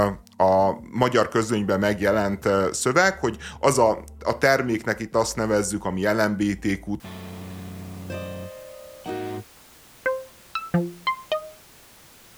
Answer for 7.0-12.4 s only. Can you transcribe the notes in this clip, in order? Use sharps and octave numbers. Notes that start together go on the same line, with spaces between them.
F#2 A3 A4
C5 D5 D#5
G#2 A#3 D#4 F#4 F#5
C5
E6
F3
C6
D#5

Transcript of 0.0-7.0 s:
a magyar közönyben megjelent szöveg, hogy az a, a terméknek itt azt nevezzük, ami LMBTQ